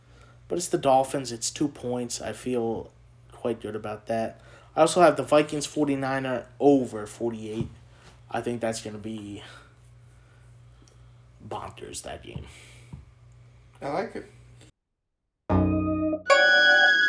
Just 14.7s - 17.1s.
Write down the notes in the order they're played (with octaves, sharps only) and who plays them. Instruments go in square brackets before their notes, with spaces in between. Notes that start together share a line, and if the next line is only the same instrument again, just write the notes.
[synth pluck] B1 F#2 [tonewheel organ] D#4 D#5
[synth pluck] C#5 D7 [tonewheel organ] D5 F#5 G5 [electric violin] F#6 G#6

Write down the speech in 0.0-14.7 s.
but it's the Dolphins. It's two points. I feel quite good about that. I also have the Vikings 49er over 48. I think that's going to be bonkers, that game. I like it.